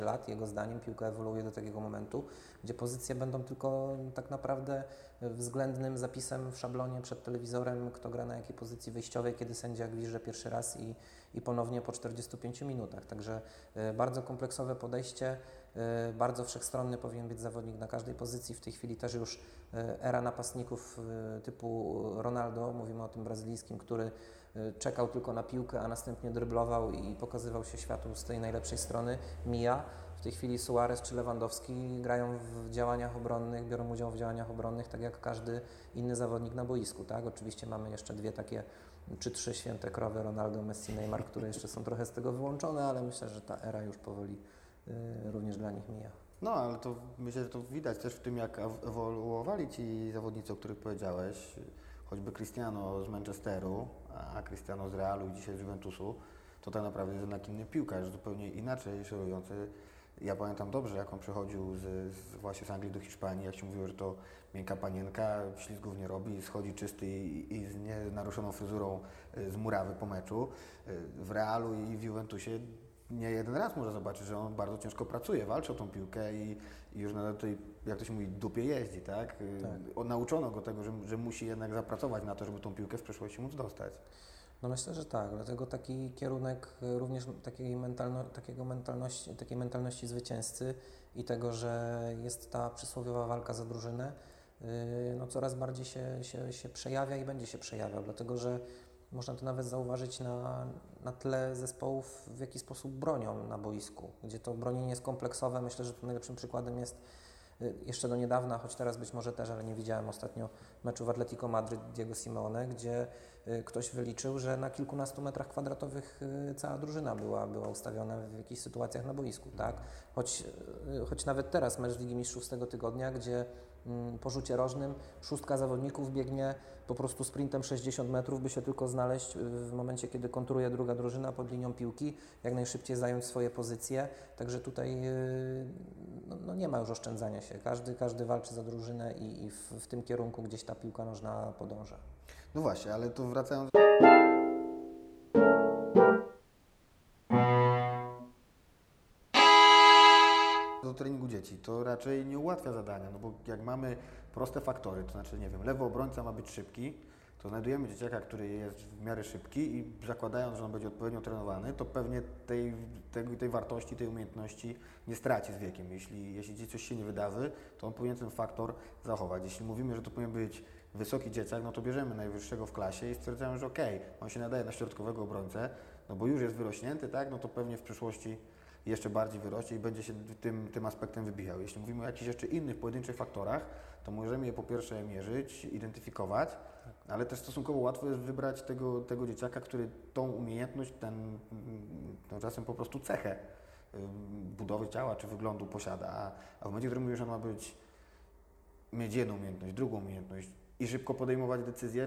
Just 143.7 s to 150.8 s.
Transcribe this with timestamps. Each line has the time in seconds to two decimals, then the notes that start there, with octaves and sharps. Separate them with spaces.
143.74 G#4 D5 D#5 A#5
144.00 C4 E4 G4 A4 F5 A5
145.35 A3 C#4 A#4
145.95 G3 A3 G4 A#4 B4
147.32 B2
149.34 E4 G#4